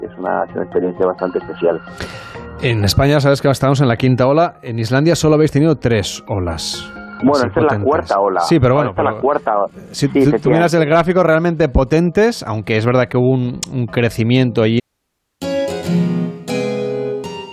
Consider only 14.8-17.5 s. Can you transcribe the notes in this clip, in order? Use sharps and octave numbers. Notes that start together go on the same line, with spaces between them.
C#4 E4 C#5
G#4 C5 D#5 F#5
B2 D#3 F3 G#3
C3 G#3 B3 G#4 G5 G#5
G3 A#5